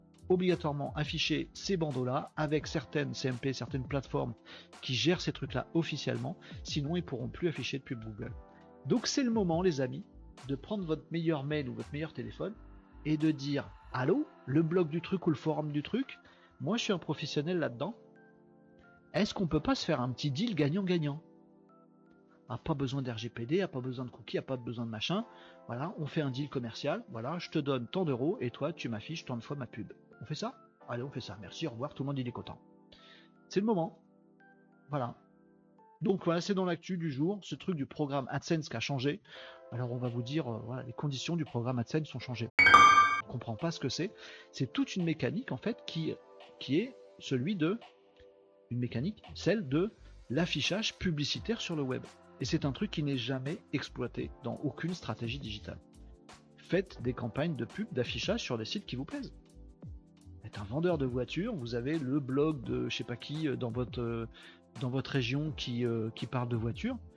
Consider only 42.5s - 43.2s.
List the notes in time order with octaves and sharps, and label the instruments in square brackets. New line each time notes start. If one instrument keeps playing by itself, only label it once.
[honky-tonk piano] C#7
G6
D6